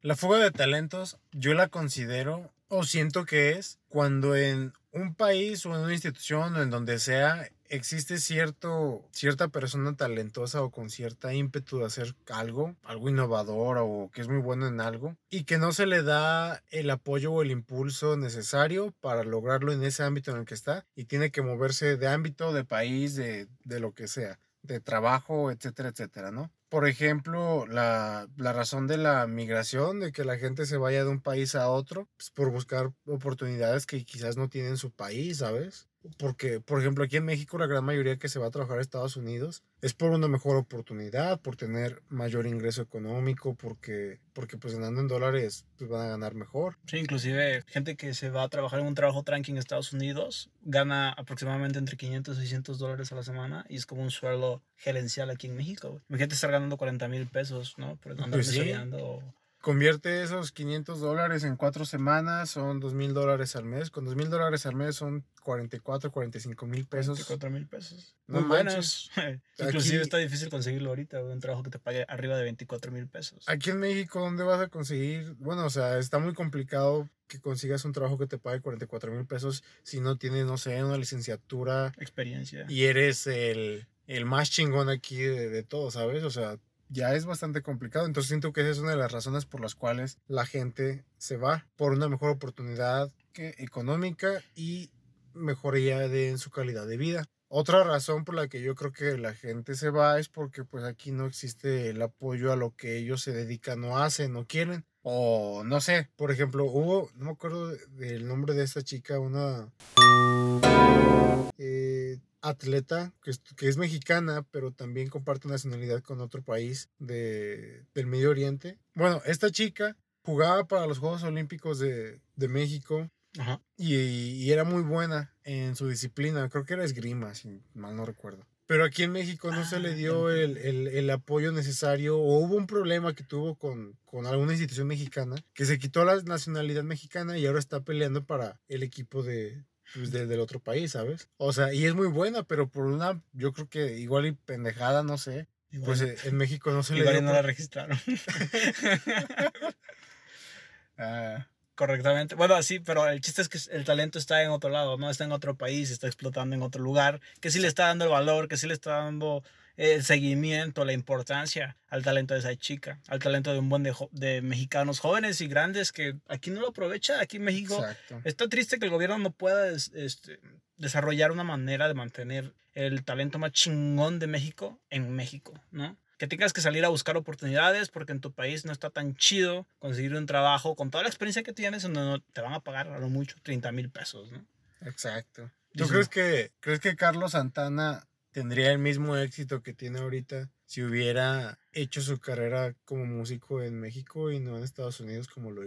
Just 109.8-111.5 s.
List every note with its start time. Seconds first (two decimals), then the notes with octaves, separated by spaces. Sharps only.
109.97 B2 D6 A#6
110.63 D2 C3 D#3 F3 B3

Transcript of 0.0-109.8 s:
La fuga de talentos yo la considero o siento que es cuando en un país o en una institución o en donde sea existe cierto, cierta persona talentosa o con cierta ímpetu de hacer algo, algo innovador o que es muy bueno en algo y que no se le da el apoyo o el impulso necesario para lograrlo en ese ámbito en el que está y tiene que moverse de ámbito, de país, de, de lo que sea, de trabajo, etcétera, etcétera, ¿no? Por ejemplo, la, razón de la migración, de que la gente se vaya de un país a otro, pues por buscar oportunidades que quizás no tiene en su país, ¿sabes? Porque, por ejemplo, aquí en México la gran mayoría que se va a trabajar a Estados Unidos es por una mejor oportunidad, por tener mayor ingreso económico, porque, porque pues ganando en dólares pues van a ganar mejor. Sí, inclusive gente que se va a trabajar en un trabajo tranqui en Estados Unidos gana aproximadamente entre 500 y 600 dólares a la semana y es como un sueldo gerencial aquí en México. Imagínate estar ganando 40 mil pesos, ¿no? Por andar pues sí. Convierte esos 500 dólares en cuatro semanas, son 2 mil dólares al mes. Con 2 mil dólares al mes son 44, 45 mil pesos. 44 mil pesos. Muy buenos. Inclusive está difícil conseguirlo ahorita, un trabajo que te pague arriba de 24 mil pesos. Aquí en México, ¿dónde vas a conseguir? Bueno, o sea, está muy complicado que consigas un trabajo que te pague 44 mil pesos si no tienes, no sé, una licenciatura. Experiencia. Y eres el, el más chingón aquí de, de todo, ¿sabes? O sea, ya es bastante complicado. Entonces siento que esa es una de las razones por las cuales la gente se va por una mejor oportunidad económica y mejoría de, su calidad de vida. Otra razón por la que yo creo que la gente se va es porque pues aquí no existe el apoyo a lo que ellos se dedican o hacen o quieren. O no sé, por ejemplo, hubo, no me acuerdo del nombre de esta chica, una